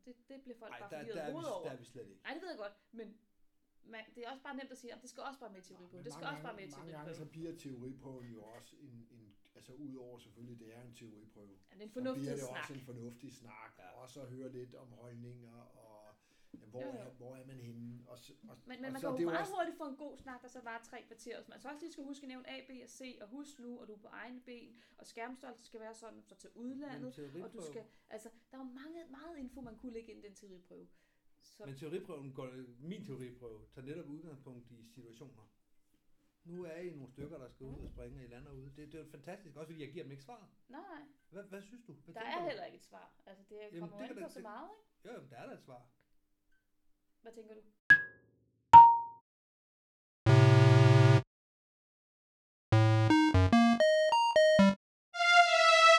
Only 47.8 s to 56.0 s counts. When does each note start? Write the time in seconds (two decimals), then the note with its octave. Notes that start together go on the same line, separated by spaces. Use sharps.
47.90 G#6
48.73 A#5
50.26 A2 C3
52.72 A2
53.10 D#4
53.34 F#2
53.53 A#3
53.80 D#5
54.12 A#5
54.36 D#5
54.59 G3
55.12 F5
55.44 E5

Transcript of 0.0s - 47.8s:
Det, det bliver folk Ej, bare forvirret er over. der er vi slet ikke. Nej, det ved jeg godt, men man, det er også bare nemt at sige, at det skal også bare med i teoriprøve. Men Det skal mange også bare med i gange- Mange gange så teoriprøve. bliver teoriprøven jo også en, en altså udover selvfølgelig, det er en teoriprøve. Ja, det er en Så bliver fornuftig det snak. også en fornuftig snak, Ja. ja. og også at høre lidt om holdninger, og ja, hvor, Jo, jo. Er, hvor er man henne. Og, så- og, Men, men og man så kan er jo det meget også, hurtigt få en god snak, der så var tre kvarter. Man så også lige skal huske at nævne A, B og C, og husk nu, og du er på egne ben, og skærmstørrelse skal være sådan, så til udlandet, Men og du skal, altså, der er jo mange, meget info, man kunne lægge ind i den teoriprøve. Så, Men teoriprøven går, min teoriprøve tager netop udgangspunkt i situationer. Nu er I nogle stykker, der skal ud og springe, og I lander ude. Det, det er fantastisk, også fordi jeg giver dem ikke svaret. nej, Hvad, hvad synes du? Hvad der er du? heller ikke et svar. Altså, det Jamen, kommer det an da- på så meget, ikke? Jo, jamen, der er der et svar. Hvad tænker du?